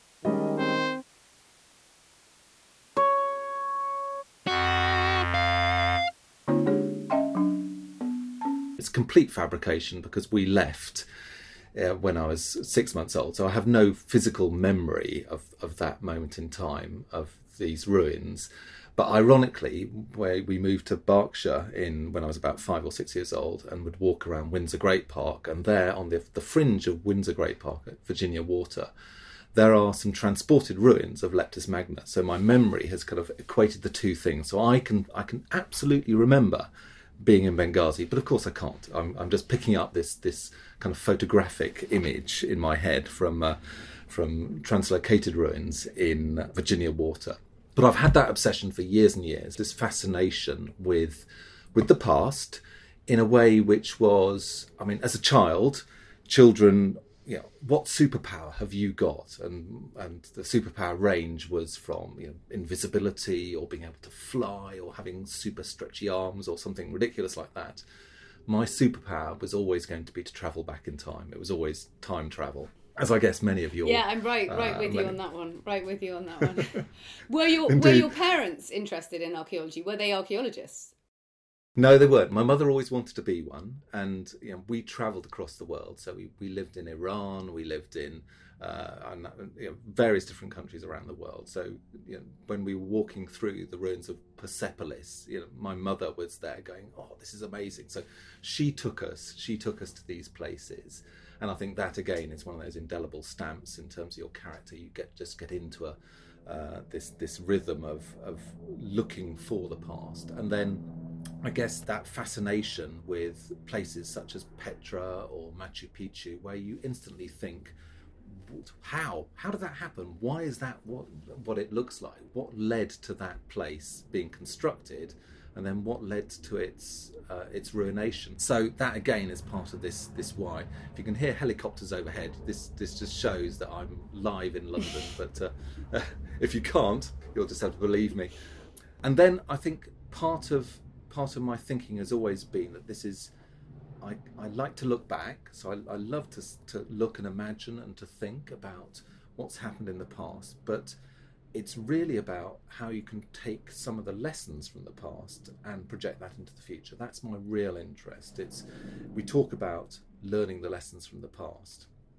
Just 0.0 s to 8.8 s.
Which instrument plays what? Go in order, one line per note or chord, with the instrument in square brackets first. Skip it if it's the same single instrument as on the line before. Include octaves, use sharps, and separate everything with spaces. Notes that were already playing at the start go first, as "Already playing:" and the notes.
[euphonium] D#3 [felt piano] G3 G#3 C#4 [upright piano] D#5
[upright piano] C4 [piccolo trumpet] C5
[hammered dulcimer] C#5
[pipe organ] F2 [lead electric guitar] F#4
[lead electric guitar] F5
[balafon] D3 A#3 C4 D#4 F4 C#5
G#3 D4 G4 G#4 C#5
C#4 D#5 E5 G5 C6
F#3 D4
B3
C#4 A5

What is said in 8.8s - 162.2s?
It's complete fabrication because we left uh, when I was six months old, so I have no physical memory of of that moment in time of these ruins. But ironically, where we moved to Berkshire in when I was about five or six years old, and would walk around Windsor Great Park, and there on the the fringe of Windsor Great Park at Virginia Water, there are some transported ruins of Leptis Magna. So my memory has kind of equated the two things. So I can I can absolutely remember being in Benghazi, but of course I can't. I'm, I'm just picking up this this kind of photographic image in my head from uh, from translocated ruins in Virginia Water. But I've had that obsession for years and years. This fascination with with the past in a way which was, I mean, as a child, children you know, what superpower have you got? And and the superpower range was from you know, invisibility or being able to fly or having super stretchy arms or something ridiculous like that. My superpower was always going to be to travel back in time. It was always time travel. As I guess many of you. Yeah, I'm right, right uh, with many... you on that one. Right with you on that one. were your Indeed. were your parents interested in archaeology? Were they archaeologists? No, they weren't. My mother always wanted to be one, and you know, we travelled across the world. So we, we lived in Iran, we lived in uh, you know, various different countries around the world. So you know, when we were walking through the ruins of Persepolis, you know, my mother was there going, "Oh, this is amazing!" So she took us, she took us to these places, and I think that again is one of those indelible stamps in terms of your character. You get just get into a uh, this this rhythm of of looking for the past, and then I guess that fascination with places such as Petra or Machu Picchu, where you instantly think how? How did that happen? Why is that what what it looks like? What led to that place being constructed? And then what led to its uh, its ruination? So that again is part of this this why. If you can hear helicopters overhead this this just shows that i'm live in london but uh, if you can't you'll just have to believe me. And then i think part of part of my thinking has always been that this is I, I like to look back, so I, I love to, to look and imagine and to think about what's happened in the past, but it's really about how you can take some of the lessons from the past and project that into the future. That's my real interest. It's we talk about learning the lessons from the past,